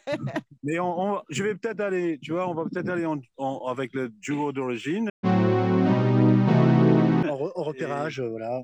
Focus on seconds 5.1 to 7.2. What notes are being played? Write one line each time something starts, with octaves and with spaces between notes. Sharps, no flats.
A2 F#3 C4 F#4
B2 G3 D#4
C3 E3 A3 D#4 F#4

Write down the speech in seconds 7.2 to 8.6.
En, re- en repérage, voilà.